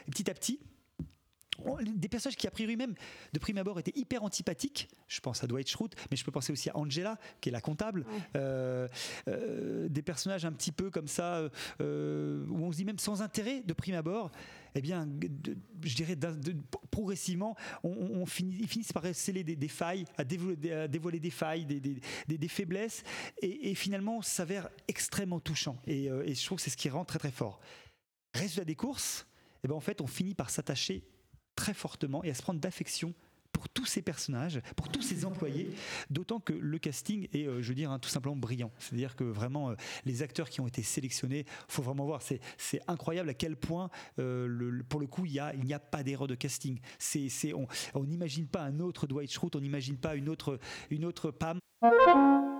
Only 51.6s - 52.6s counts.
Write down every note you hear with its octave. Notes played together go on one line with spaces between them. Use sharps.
A#3
A#4
C5
F4
C#4